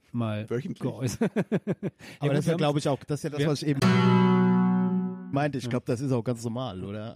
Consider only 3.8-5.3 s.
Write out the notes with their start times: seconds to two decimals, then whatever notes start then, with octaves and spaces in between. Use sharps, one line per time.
3.82 B2 F#3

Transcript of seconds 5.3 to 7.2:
meinte. Ich Ja. glaube, das ist auch ganz normal, oder?